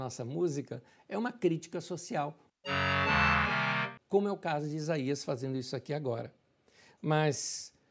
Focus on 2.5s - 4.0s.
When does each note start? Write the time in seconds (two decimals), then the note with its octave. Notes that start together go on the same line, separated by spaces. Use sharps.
2.65 F#2 C#3 F#3 A#5
3.05 D#2 C#3 E3 G#3 A5
3.44 C3 D#3 G3 A#3 G#5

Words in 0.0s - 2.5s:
nossa música, é uma crítica social,